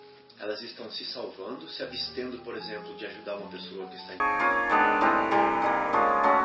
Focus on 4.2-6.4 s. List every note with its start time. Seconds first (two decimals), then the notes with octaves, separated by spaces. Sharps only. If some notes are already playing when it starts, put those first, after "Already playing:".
Already playing: F3 C4 D#4 G#4 C#5
4.39 A#3 C#4 F4
4.70 D#3 G#3 B3 D4
5.01 A2 E3 G3 C4
5.31 C3 E3 G3
5.62 D#3 G3 A#3
5.93 F3 G#3 C#4 F4
6.23 F#3 A3 C#4 F#4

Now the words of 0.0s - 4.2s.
Elas estão se salvando, se abstendo, por exemplo, de ajudar uma pessoa que está em